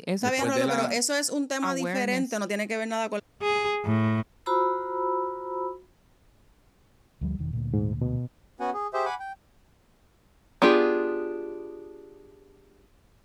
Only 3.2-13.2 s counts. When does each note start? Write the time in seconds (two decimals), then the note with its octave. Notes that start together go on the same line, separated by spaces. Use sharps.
3.42 G#4
3.85 A2
4.46 F4 F#4 C5 A#5 B5 E6
7.21 D2 F3 G3
7.39 E1 D#3
7.53 D2 A#2
7.74 G#2
8.01 B2
8.60 B3 C#4 F#4 F#5 G#5
8.74 G#4
8.94 G4 G#4 C5 E5
9.05 F#5 G#5 B5 D6
9.20 G5
10.62 B3 D4 F4 G4 G#4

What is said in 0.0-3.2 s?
Eso Está bien, Rolo, la- pero eso es un tema Awareness. diferente, no tiene que ver nada con